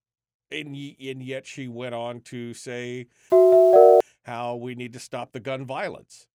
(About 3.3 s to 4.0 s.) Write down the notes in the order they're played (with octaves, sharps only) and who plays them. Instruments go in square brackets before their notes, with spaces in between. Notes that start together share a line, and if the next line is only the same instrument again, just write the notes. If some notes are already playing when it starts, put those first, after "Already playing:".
[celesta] F#4 E5
E5
D5 F#5
A#4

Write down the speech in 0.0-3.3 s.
And, and yet she went on to say